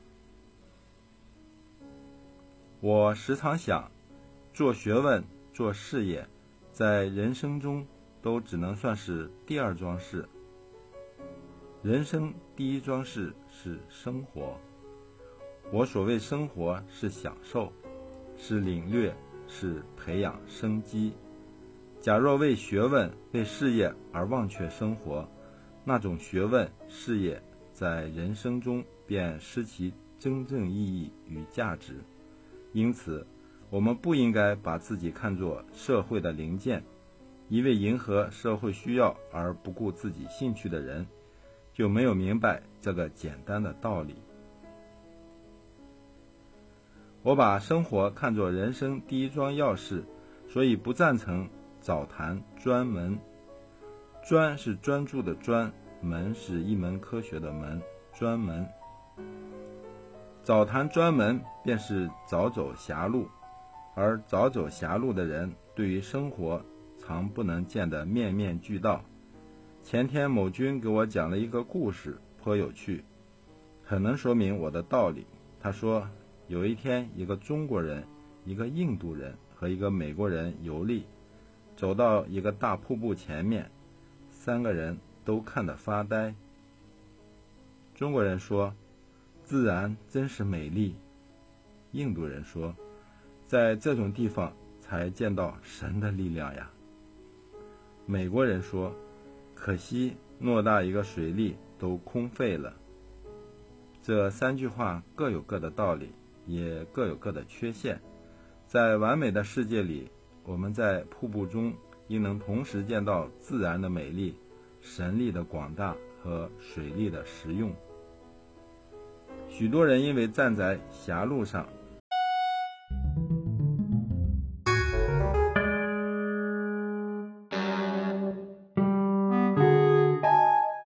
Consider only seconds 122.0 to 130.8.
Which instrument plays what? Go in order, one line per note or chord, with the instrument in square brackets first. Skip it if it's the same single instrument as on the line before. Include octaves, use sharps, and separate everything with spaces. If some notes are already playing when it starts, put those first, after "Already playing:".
[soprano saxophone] F#5
[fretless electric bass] C2
D2
E3
E3
A2
D3
G#3
A#2
F2
C2
[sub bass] A2 [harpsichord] F#4 G#5 C#6
[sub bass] D2
[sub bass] F#1 [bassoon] A2
[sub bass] C#3 [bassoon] A#4
[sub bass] C2 [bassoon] G3
[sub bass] D2 [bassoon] G#4
[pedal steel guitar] G#3 D5
[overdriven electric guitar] F#2 [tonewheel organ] G3
[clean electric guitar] G3
[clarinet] B3
[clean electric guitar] D3 F#4 [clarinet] G#4
[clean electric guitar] D#5 A5 [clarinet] G#5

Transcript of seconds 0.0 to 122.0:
我时常想，做学问、做事业，在人生中。都只能算是第二桩事。人生第一桩事是生活。我所谓生活，是享受，是领略，是培养生机。假若为学问、为事业而忘却生活，那种学问、事业在人生中便失其真正意义与价值。因此，我们不应该把自己看作社会的零件。一味迎合社会需要而不顾自己兴趣的人，就没有明白这个简单的道理。我把生活看作人生第一桩要事，所以不赞成早谈专门。专是专注的专，门是一门科学的门。专门早谈专门，便是早走狭路，而早走狭路的人，对于生活。常不能见得面面俱到。前天某君给我讲了一个故事，颇有趣，很能说明我的道理。他说，有一天，一个中国人、一个印度人和一个美国人游历，走到一个大瀑布前面，三个人都看得发呆。中国人说：“自然真是美丽。”印度人说：“在这种地方才见到神的力量呀。”美国人说：“可惜偌大一个水利都空废了。”这三句话各有各的道理，也各有各的缺陷。在完美的世界里，我们在瀑布中应能同时见到自然的美丽、神力的广大和水利的实用。许多人因为站在狭路上，